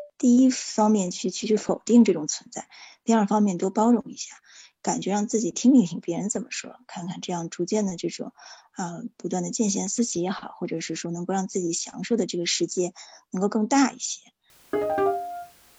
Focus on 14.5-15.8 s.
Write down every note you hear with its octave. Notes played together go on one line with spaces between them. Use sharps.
G#4
D#5
G5
G4
F5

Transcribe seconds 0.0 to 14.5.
第一方面去去去否定这种存在，第二方面多包容一下。感觉让自己听一听别人怎么说，看看这样逐渐的这种啊不断的见贤思齐也好，或者是说能够让自己享受的这个世界能够更大一些